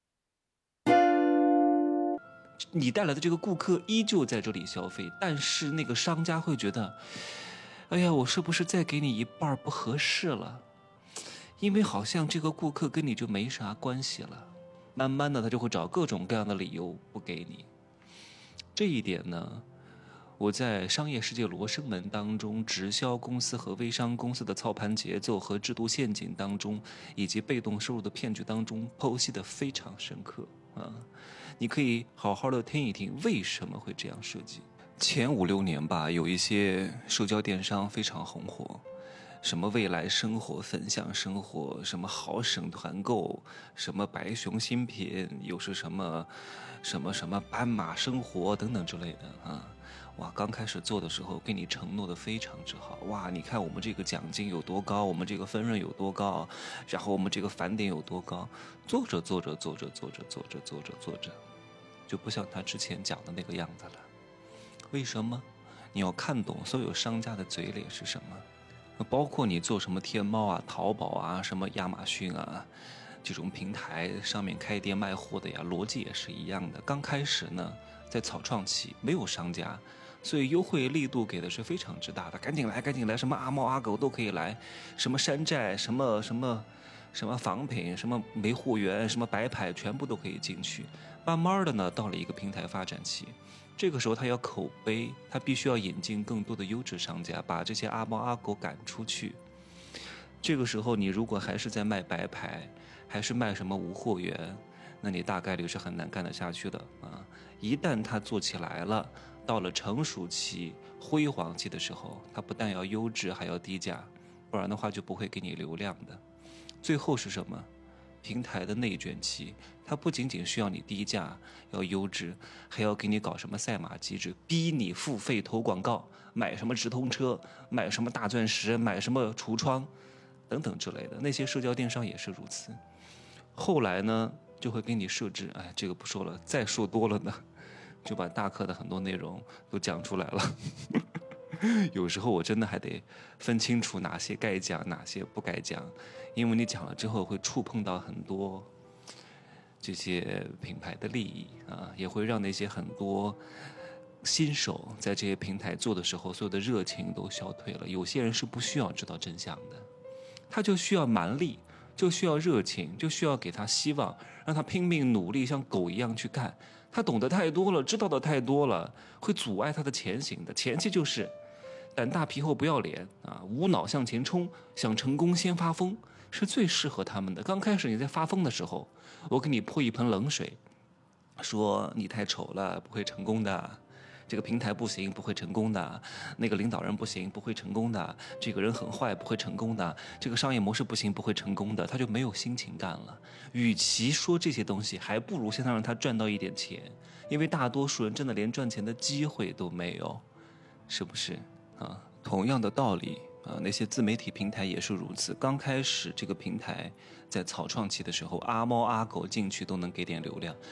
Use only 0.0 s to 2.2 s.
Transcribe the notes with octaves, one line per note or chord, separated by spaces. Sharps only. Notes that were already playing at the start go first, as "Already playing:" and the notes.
D4 F4 B4 D5 F5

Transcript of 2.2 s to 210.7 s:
你带来的这个顾客依旧在这里消费，但是那个商家会觉得，哎呀，我是不是再给你一半不合适了？因为好像这个顾客跟你就没啥关系了，慢慢的他就会找各种各样的理由不给你。这一点呢？我在商业世界罗生门当中，直销公司和微商公司的操盘节奏和制度陷阱当中，以及被动收入的骗局当中，剖析的非常深刻啊！你可以好好的听一听，为什么会这样设计？前五六年吧，有一些社交电商非常红火。什么未来生活、分享生活，什么好省团购，什么白熊新品，又是什么，什么什么斑马生活等等之类的啊！哇，刚开始做的时候给你承诺的非常之好，哇，你看我们这个奖金有多高，我们这个分润有多高，然后我们这个返点有多高，做着做着做着做着做着做着做着，就不像他之前讲的那个样子了。为什么？你要看懂所有商家的嘴脸是什么。包括你做什么天猫啊、淘宝啊、什么亚马逊啊，这种平台上面开店卖货的呀，逻辑也是一样的。刚开始呢，在草创期没有商家，所以优惠力度给的是非常之大的，赶紧来，赶紧来，什么阿猫阿狗都可以来，什么山寨、什么什么什么仿品、什么没货源、什么白牌，全部都可以进去。慢慢的呢，到了一个平台发展期。这个时候，他要口碑，他必须要引进更多的优质商家，把这些阿猫阿狗赶出去。这个时候，你如果还是在卖白牌，还是卖什么无货源，那你大概率是很难干得下去的啊。一旦它做起来了，到了成熟期、辉煌期的时候，它不但要优质，还要低价，不然的话就不会给你流量的。最后是什么？平台的内卷期，它不仅仅需要你低价、要优质，还要给你搞什么赛马机制，逼你付费投广告，买什么直通车，买什么大钻石，买什么橱窗，等等之类的。那些社交电商也是如此。后来呢，就会给你设置，哎，这个不说了，再说多了呢，就把大课的很多内容都讲出来了。有时候我真的还得分清楚哪些该讲，哪些不该讲，因为你讲了之后会触碰到很多这些品牌的利益啊，也会让那些很多新手在这些平台做的时候，所有的热情都消退了。有些人是不需要知道真相的，他就需要蛮力，就需要热情，就需要给他希望，让他拼命努力，像狗一样去干。他懂得太多了，知道的太多了，会阻碍他的前行的。前期就是。胆大皮厚不要脸啊！无脑向前冲，想成功先发疯，是最适合他们的。刚开始你在发疯的时候，我给你泼一盆冷水，说你太丑了，不会成功的。这个平台不行，不会成功的。那个领导人不行，不会成功的。这个人很坏，不会成功的。这个商业模式不行，不会成功的。他就没有心情干了。与其说这些东西，还不如现在让他赚到一点钱，因为大多数人真的连赚钱的机会都没有，是不是？啊，同样的道理啊，那些自媒体平台也是如此。刚开始这个平台在草创期的时候，阿猫阿狗进去都能给点流量，